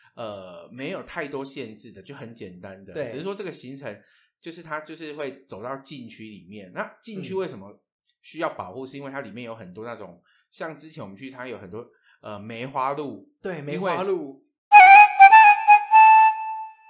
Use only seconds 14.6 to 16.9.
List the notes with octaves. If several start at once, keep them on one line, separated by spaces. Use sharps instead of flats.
G#5
F#5
G5
G#5
G5
A5
G#5
G#5
A5